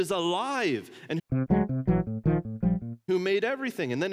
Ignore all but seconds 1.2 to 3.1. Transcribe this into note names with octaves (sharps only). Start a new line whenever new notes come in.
C3
D2 F#3 G#3
C3
A#1 E3 F#3
A2
A#1 D#3 F3
A2
A#1 F3 G3
A#2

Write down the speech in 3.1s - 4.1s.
who made everything. And then